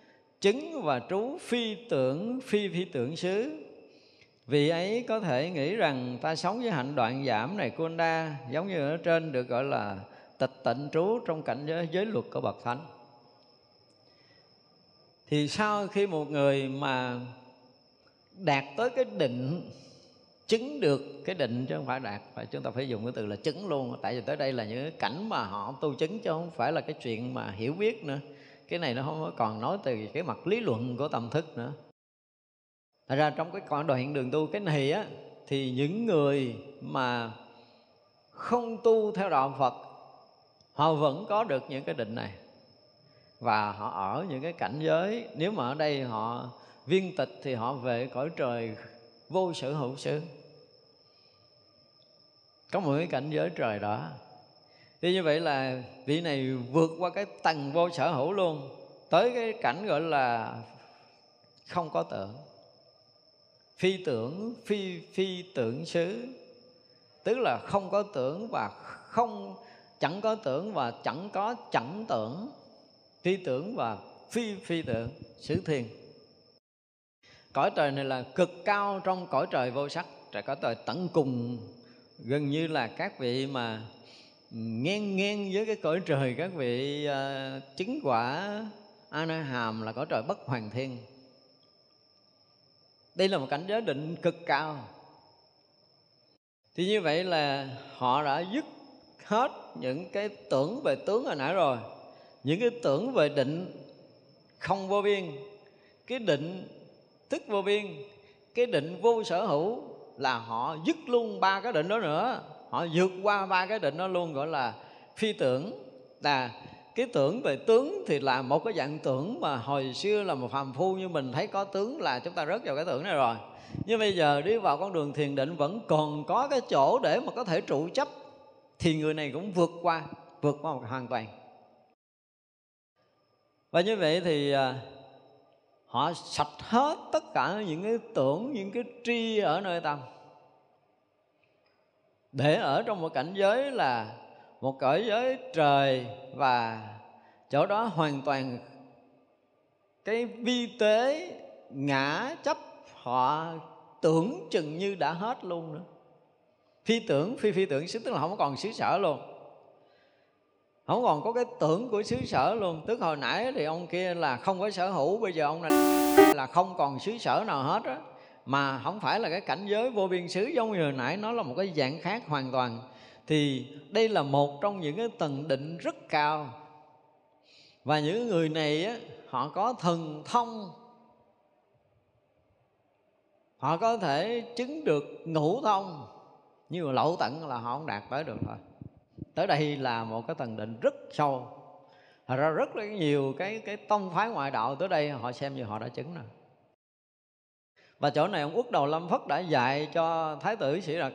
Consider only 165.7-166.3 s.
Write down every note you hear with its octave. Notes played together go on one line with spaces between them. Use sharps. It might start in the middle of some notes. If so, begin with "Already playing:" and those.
Already playing: D4 F#4
D#4 G4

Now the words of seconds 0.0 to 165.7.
chứng và trú phi tưởng phi phi tưởng xứ. Vì ấy có thể nghĩ rằng ta sống với hạnh đoạn giảm này Kunda giống như ở trên được gọi là tịch tịnh trú trong cảnh giới, giới luật của bậc thánh. Thì sau khi một người mà đạt tới cái định chứng được cái định chứ không phải đạt và chúng ta phải dùng cái từ là chứng luôn. Tại vì tới đây là những cái cảnh mà họ tu chứng chứ không phải là cái chuyện mà hiểu biết nữa. Cái này nó không còn nói từ cái mặt lý luận của tâm thức nữa. Thật ra trong cái con đoạn đường tu cái này á thì những người mà không tu theo đạo Phật họ vẫn có được những cái định này. Và họ ở những cái cảnh giới, nếu mà ở đây họ viên tịch thì họ về cõi trời vô sở hữu xứ. Có một cái cảnh giới trời đó. Thì như vậy là vị này vượt qua cái tầng vô sở hữu luôn, tới cái cảnh gọi là không có tưởng. Phi tưởng, phi phi tưởng xứ, tức là không có tưởng và không chẳng có tưởng và chẳng có chẳng tưởng. Phi tưởng và phi phi tưởng xứ thiền cõi trời này là cực cao trong cõi trời vô sắc. Trời cõi trời tận cùng gần như là các vị mà ngang ngang với cái cõi trời các vị uh, chứng quả a na hàm là cõi trời bất hoàng thiên. Đây là một cảnh giới định cực cao. Thì như vậy là họ đã dứt hết những cái tưởng về tướng hồi nãy rồi. Những cái tưởng về định không vô biên, cái định tức vô biên, cái định vô sở hữu là họ dứt luôn ba cái định đó nữa. Họ vượt qua ba cái định đó luôn, gọi là phi tưởng. Là cái tưởng về tướng thì là một cái dạng tưởng mà hồi xưa là một phàm phu như mình thấy có tướng là chúng ta rớt vào cái tưởng này rồi. Nhưng bây giờ đi vào con đường thiền định vẫn còn có cái chỗ để mà có thể trụ chấp thì người này cũng vượt qua vượt qua một hoàn toàn. Và như vậy thì à, họ sạch hết tất cả những cái tưởng, những cái tri ở nơi tâm để ở trong một cảnh giới là một cõi giới trời và chỗ đó hoàn toàn cái vi tế, ngã chấp, họ tưởng chừng như đã hết luôn nữa phi tưởng phi phi tưởng xứ tức là không còn xứ sở luôn. Không còn có cái tưởng của xứ sở luôn. Tức hồi nãy thì ông kia là không có sở hữu bây giờ ông này